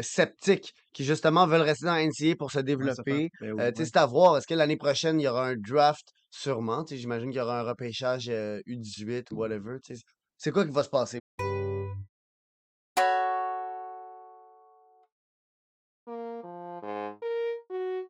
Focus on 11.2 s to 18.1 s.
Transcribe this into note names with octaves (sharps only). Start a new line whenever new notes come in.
G2 C#3 G3 G4 B4
F#4 A4 C#5 B5
A#3
F3
G#2
A#4
F#4